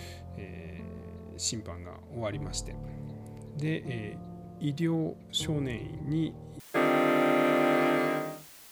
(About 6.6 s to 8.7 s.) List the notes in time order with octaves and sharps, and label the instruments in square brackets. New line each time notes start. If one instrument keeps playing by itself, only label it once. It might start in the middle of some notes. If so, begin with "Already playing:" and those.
[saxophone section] D3 D#3 G3 C4 F4